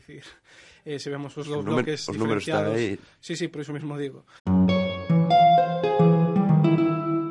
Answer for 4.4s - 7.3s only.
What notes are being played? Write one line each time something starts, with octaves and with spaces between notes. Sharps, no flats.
F#2
C#5
E3
F5
C5
G#4
E3
G3
D#3
E4
E4